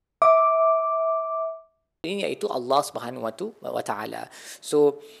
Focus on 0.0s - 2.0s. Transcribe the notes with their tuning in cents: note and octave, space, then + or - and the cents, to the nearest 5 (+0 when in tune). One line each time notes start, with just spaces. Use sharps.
E5 -20 D6 +0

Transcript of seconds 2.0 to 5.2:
ini iaitu Allah Subhanahu wa taala. So